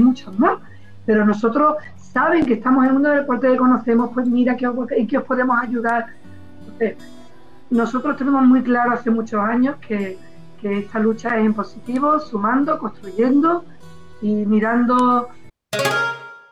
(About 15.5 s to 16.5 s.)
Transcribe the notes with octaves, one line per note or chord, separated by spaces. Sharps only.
G#3
C#4
G#4
A#4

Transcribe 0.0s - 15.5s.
muchas más, pero nosotros saben que estamos en mundo del deporte que conocemos, pues mira que, en qué os podemos ayudar. Nosotros tenemos muy claro hace muchos años que, esta lucha es en positivo, sumando, construyendo y mirando.